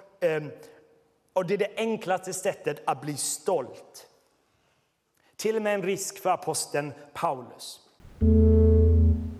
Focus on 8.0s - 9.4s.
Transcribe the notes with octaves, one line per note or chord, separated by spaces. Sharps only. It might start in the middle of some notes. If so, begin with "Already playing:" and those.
E2 A3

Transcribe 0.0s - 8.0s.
eh, och det är det enklaste sättet att bli stolt. Till och med en risk för aposteln Paulus.